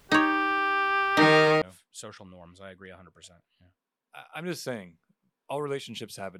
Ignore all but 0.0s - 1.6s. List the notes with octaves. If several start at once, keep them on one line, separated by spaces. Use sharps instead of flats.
D#4 G4 C#5
D#3 D#4 A#4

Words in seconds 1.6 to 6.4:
heteronormative social norms. I agree 100. percent Yeah. I- I'm just saying, all relationships have it.